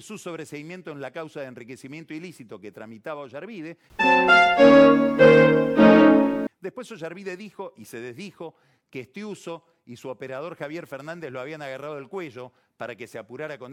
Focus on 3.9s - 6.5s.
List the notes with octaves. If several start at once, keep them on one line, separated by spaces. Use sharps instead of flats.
F#3 C4 A5
F5
D#3 A#3 C#4 C#5
D#3 A#3 C#4 C5
F3 A3 C#4 D#4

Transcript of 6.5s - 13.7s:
después Ollarvide dijo y se desdijo que Estiuso y su operador Javier Fernández lo habían agarrado del cuello para que se apurara con